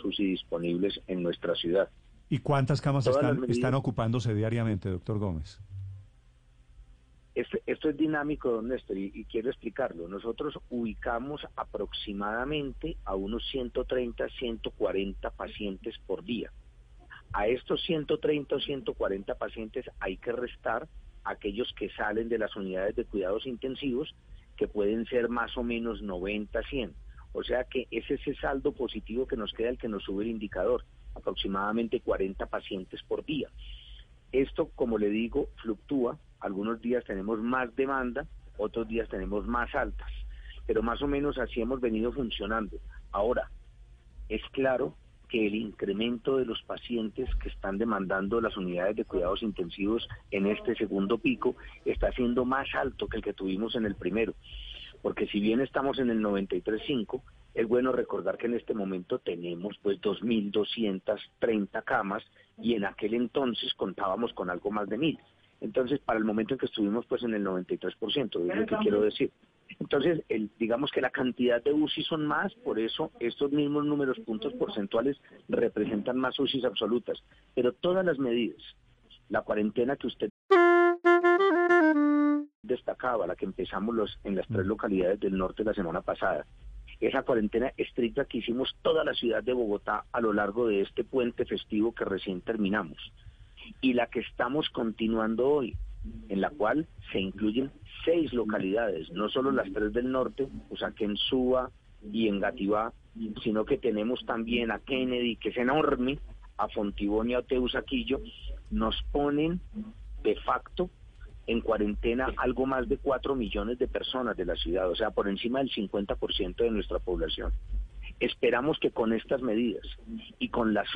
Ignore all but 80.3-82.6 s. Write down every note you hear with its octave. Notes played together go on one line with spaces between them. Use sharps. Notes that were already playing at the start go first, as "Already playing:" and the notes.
G4
F4
F4
F4
G4
D#4
F4
F4
D#4
D4